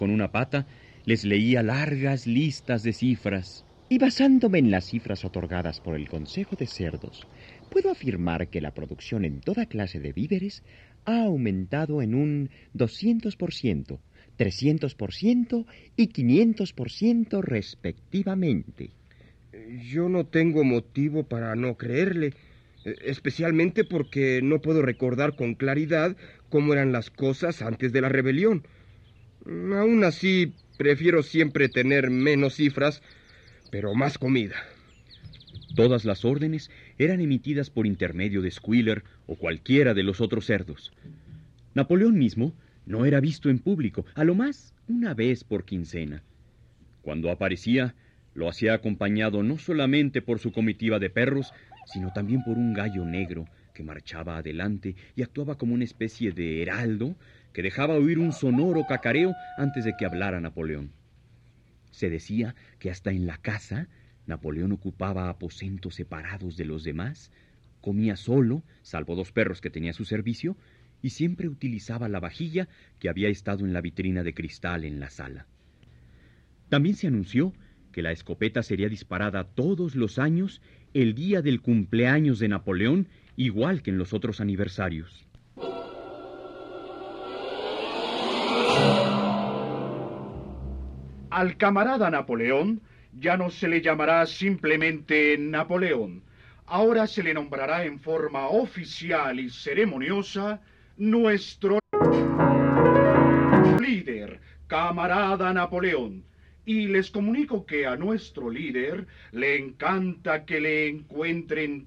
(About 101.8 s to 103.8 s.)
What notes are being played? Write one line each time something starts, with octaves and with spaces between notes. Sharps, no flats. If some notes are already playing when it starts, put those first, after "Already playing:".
G#4
E2 C#3 E3 A#4
E2 C#3 E3
E2 C#3 E3 A#4
B4
C#5
D#5
E2 C#3 E3
G#2 D#3 F#3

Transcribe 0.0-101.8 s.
con una pata, les leía largas listas de cifras. Y basándome en las cifras otorgadas por el Consejo de Cerdos, puedo afirmar que la producción en toda clase de víveres ha aumentado en un 200%, 300% y 500% respectivamente. Yo no tengo motivo para no creerle. Eh, especialmente porque no puedo recordar con claridad cómo eran las cosas antes de la rebelión. Mm, aún así, prefiero siempre tener menos cifras, pero más comida. Todas las órdenes eran emitidas por intermedio de Squealer o cualquiera de los otros cerdos. Napoleón mismo no era visto en público, a lo más una vez por quincena. Cuando aparecía, lo hacía acompañado no solamente por su comitiva de perros, sino también por un gallo negro que marchaba adelante y actuaba como una especie de heraldo que dejaba oír un sonoro cacareo antes de que hablara Napoleón. Se decía que hasta en la casa Napoleón ocupaba aposentos separados de los demás, comía solo, salvo dos perros que tenía a su servicio, y siempre utilizaba la vajilla que había estado en la vitrina de cristal en la sala. También se anunció que la escopeta sería disparada todos los años el día del cumpleaños de Napoleón, igual que en los otros aniversarios. Al camarada Napoleón ya no se le llamará simplemente Napoleón. Ahora se le nombrará en forma oficial y ceremoniosa nuestro